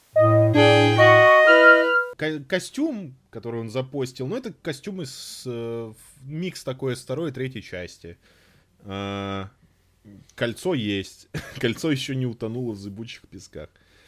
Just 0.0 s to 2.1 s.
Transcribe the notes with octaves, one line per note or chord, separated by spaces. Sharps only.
A2 D#5
A2 D4 G#4 G5
F#4 D#5 C#6
E4 B4 F6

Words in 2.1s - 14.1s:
Ко- костюм, который он запостил, ну, это костюм из... э, микс такой из второй и третьей части. А, кольцо есть. Кольцо еще не утонуло в зыбучих песках.